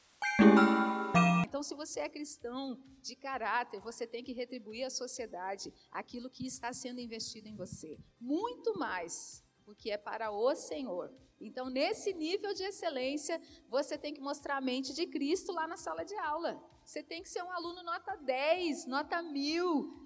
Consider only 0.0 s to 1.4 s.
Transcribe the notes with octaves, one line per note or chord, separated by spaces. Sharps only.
G#5 G6 C7 D7
G#3 A3 C#4 E4 G4 G#4
G5 B5 E6 F6
F3 F5 D6 D#7 E7